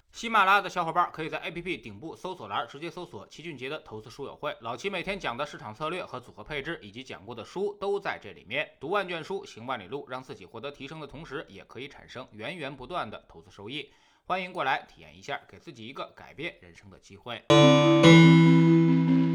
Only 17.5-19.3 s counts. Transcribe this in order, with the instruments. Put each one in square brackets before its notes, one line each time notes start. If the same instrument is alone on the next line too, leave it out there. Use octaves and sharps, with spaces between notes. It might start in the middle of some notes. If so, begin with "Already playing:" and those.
Already playing: [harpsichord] D3 [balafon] E4
[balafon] C4
E4
[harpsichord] E3 [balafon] B4
[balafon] C4
C4
E4
C4
C4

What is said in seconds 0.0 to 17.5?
喜马拉雅的小伙伴可以在 APP 顶部搜索栏直接搜索齐俊杰的投资书友会，老齐每天讲的市场策略和组合配置，以及讲过的书都在这里面。读万卷书，行万里路，让自己获得提升的同时，也可以产生源源不断的投资收益。欢迎过来体验一下，给自己一个改变人生的机会。